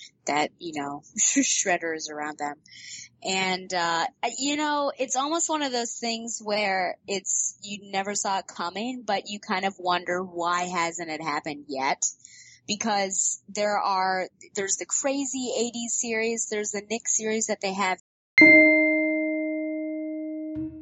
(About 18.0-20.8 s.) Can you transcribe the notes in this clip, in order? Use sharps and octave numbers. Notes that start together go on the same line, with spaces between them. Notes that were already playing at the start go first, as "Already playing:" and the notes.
D#4 C7